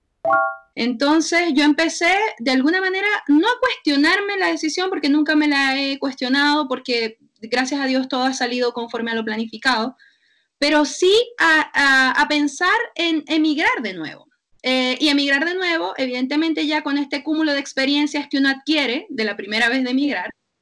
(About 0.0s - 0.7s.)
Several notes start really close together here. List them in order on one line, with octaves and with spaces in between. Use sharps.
E5 G5 C#6 F6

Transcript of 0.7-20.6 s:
Entonces yo empecé de alguna manera no a cuestionarme la decisión, porque nunca me la he cuestionado, porque gracias a Dios todo ha salido conforme a lo planificado, pero sí a, pensar en emigrar de nuevo. Eh, y emigrar de nuevo, evidentemente ya con este cúmulo de experiencias que uno adquiere de la primera vez de emigrar,